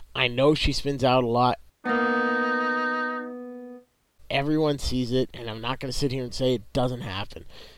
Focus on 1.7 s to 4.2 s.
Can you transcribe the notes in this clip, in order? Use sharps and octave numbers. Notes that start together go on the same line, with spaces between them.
A#3 B3 D#4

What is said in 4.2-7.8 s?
Everyone sees it, and I'm not going to sit here and say it doesn't happen.